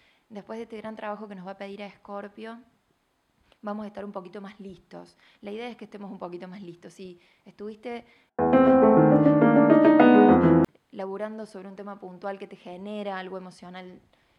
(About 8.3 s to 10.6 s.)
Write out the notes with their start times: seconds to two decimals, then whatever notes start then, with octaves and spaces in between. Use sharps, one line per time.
8.39 E2
8.53 C4
8.67 C4
8.82 A3
8.97 D#3
9.11 D4
9.26 D4
9.41 A#3
9.56 D4
9.70 D#4
9.85 D#4
10.00 B3
10.14 G#3
10.29 F2
10.43 E3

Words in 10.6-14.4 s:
laburando sobre un tema puntual que te genera algo emocional